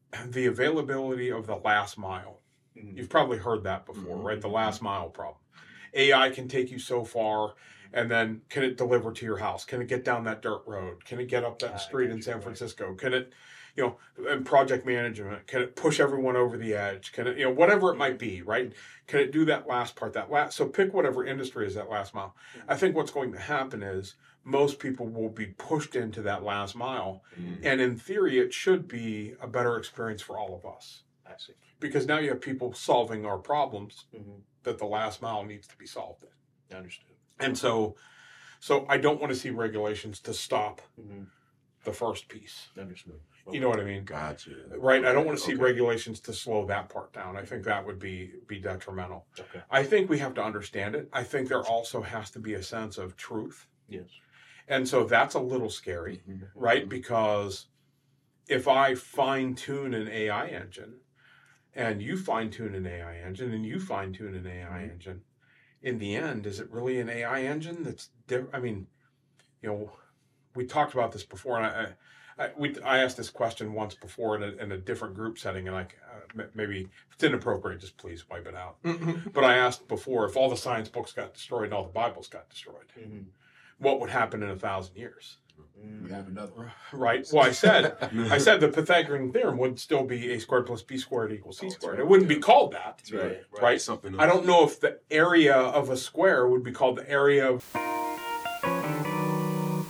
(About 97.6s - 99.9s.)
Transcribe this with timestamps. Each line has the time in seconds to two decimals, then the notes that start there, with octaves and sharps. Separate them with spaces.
97.75 D#4 F4 A#4
98.18 A#4
98.45 F5
98.63 F3 C#4 B4 C#5
98.83 D3 D#3 D4 G4 A4
99.04 D#3 F#3 B4 D5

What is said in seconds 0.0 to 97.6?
the availability of the last mile. Mhm. You've probably heard that before, Mm-hmm. right? The last mile problem. AI can take you so far, and then can it deliver to your house? Can it get down that dirt road? Can it get up that street in San. Francisco? Can it, you know, and project management? Can it push everyone over the edge? Can it, you know, whatever it might be, right? Can it do that last part? That last. So pick whatever industry is that last mile. I think what's going to happen is most people will be pushed into that last mile, and in theory, it should be a better experience for all of us I see. because now you have people solving our problems Mm-hmm. that the last mile needs to be solved in. Understood. And so, so I don't want to see regulations to stop Mm-hmm. the first piece. Understood. You know what I mean? Gotcha. Right. I don't want to see Okay. regulations to slow that part down. I think that would be be detrimental. Okay. I think we have to understand it. I think there also has to be a sense of truth. Yes. And so that's a little scary, mm-hmm. Mm-hmm. right? Because if I fine tune an AI engine and you fine tune an AI engine and you fine tune an AI mm-hmm. engine, in the end, is it really an AI engine that's different? I mean, you know, we talked about this before, and I, I, I, we, I asked this question once before in a, in a different group setting, and I uh, maybe if it's inappropriate, just please wipe it out. but I asked before if all the science books got destroyed and all the Bibles got destroyed, Mm-hmm. what would happen in a thousand years? We have another. Right. Well, I said, I said the Pythagorean theorem would still be a squared plus b squared equals c squared. It wouldn't be called that, Right. right? Something. I don't know if the area of a square would be called the area of